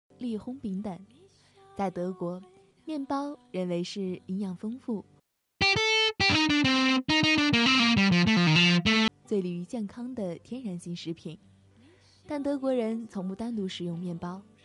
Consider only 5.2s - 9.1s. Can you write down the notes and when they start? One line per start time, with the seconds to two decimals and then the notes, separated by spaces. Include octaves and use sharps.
5.62 G4
5.76 A4
6.21 G4
6.29 D4
6.35 D#4
6.50 D4
6.64 C4
7.09 D#4
7.23 D#4
7.38 D4
7.53 A#3
7.66 C4
7.79 A#3
7.97 G3
8.11 F3
8.27 A3
8.36 F3
8.47 D#3
8.56 F3
8.86 A3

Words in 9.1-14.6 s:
最利于健康的天然性食品，但德国人从不单独食用面包，